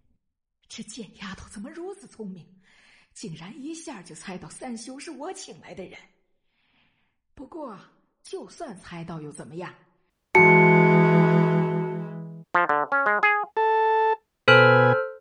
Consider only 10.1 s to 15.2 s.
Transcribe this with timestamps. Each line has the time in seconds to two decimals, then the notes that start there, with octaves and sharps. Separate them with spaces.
10.35 E3 G#3 F#4 A5 C#7
12.55 F3
12.69 D3
12.92 C#4
13.06 G#3
13.23 G#4
13.57 A4 A5
14.48 B2 A4 B4 C5 G#5 F6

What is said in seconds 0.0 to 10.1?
这贱丫头怎么如此聪明，竟然一下就猜到三修是我请来的人。不过。就算猜到又怎么样？